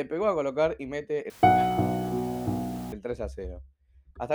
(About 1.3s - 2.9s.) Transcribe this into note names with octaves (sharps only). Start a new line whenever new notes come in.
B1 F#5
B1
B2
B1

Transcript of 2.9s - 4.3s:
el 3 a 0. Hasta